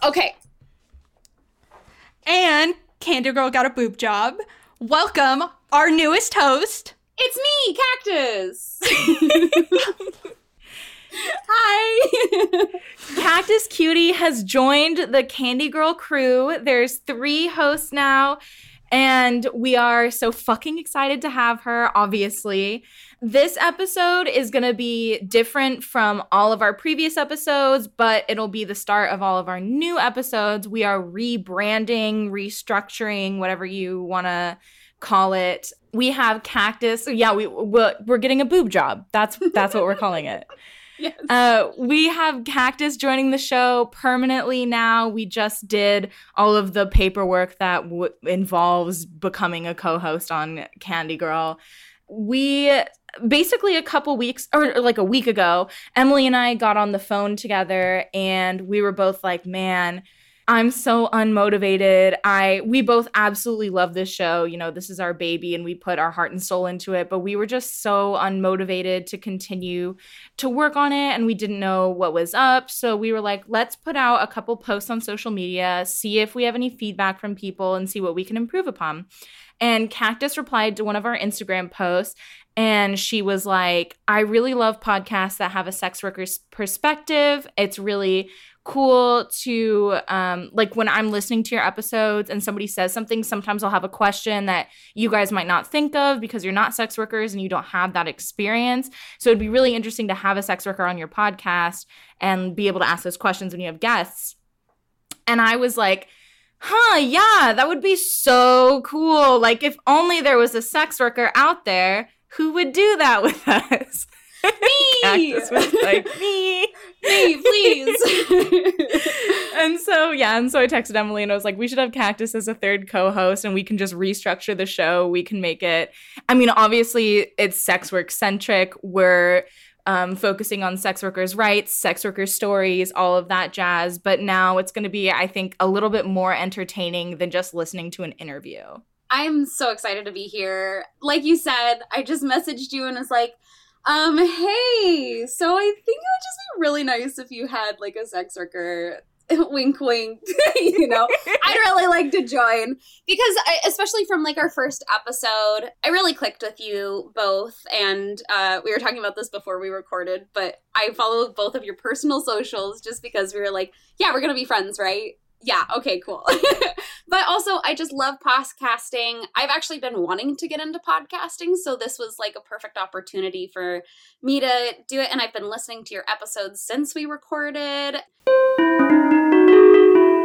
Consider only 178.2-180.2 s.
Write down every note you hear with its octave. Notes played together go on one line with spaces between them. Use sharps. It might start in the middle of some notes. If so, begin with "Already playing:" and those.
C5
E4
C#4
D#4
D#4
F#4
F#4
G#4
F#4
E4